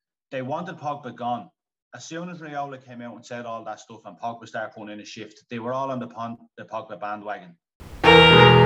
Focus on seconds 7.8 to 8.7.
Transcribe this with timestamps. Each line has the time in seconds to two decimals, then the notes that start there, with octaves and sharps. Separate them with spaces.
8.04 E2 A#4
8.30 B2 G#3